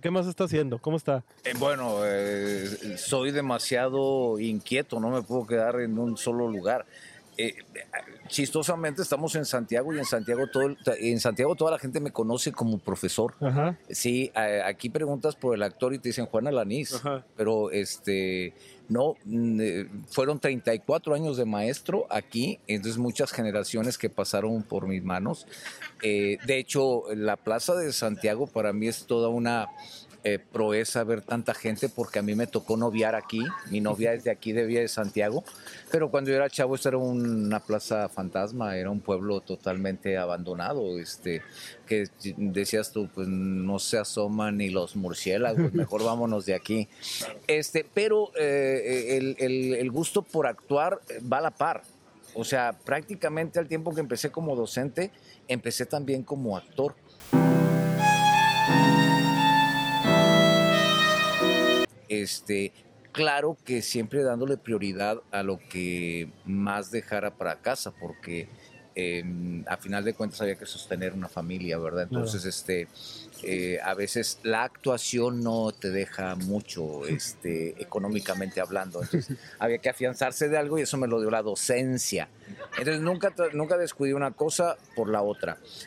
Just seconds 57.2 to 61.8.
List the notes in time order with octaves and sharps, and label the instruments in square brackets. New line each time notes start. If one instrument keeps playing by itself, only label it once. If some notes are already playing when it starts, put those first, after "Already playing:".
[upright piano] C3 E3 G3 C4
[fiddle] G#5
A5
[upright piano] C#3 E3 G#3 C4 [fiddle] A#5
[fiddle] A5
[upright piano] A2 E3 G3 [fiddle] E5
[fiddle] D#5
[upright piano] F#3 B3 E4 [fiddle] D#5